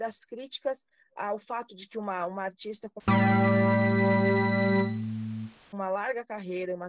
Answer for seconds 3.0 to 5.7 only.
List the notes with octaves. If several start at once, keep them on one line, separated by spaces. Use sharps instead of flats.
A2 G3 B6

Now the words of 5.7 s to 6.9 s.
uma larga carreira, uma